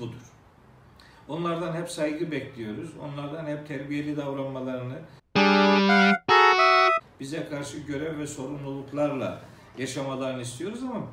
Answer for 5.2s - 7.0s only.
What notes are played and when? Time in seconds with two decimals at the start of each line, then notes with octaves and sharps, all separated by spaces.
5.36 G3 D4 G#4
5.89 F5 F#5
6.29 F#4 G#4 A4 A#5
6.58 E5 D#6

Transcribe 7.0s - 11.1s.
bize karşı görev ve sorumluluklarla yaşamalarını istiyoruz ama